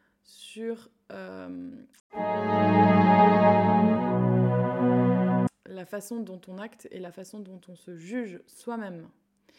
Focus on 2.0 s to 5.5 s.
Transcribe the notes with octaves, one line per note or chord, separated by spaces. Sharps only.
G#2 F#3 A3 D#4 G#4
B2 F#3 B3